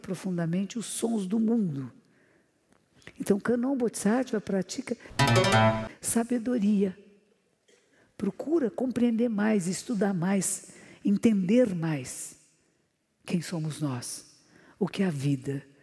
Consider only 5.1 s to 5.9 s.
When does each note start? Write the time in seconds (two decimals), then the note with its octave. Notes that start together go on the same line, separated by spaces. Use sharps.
5.19 C#3
5.27 A#2
5.36 F#3
5.44 G3
5.52 A2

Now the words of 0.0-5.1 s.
profundamente os sons do mundo. Então, Kanon Bodhisattva pratica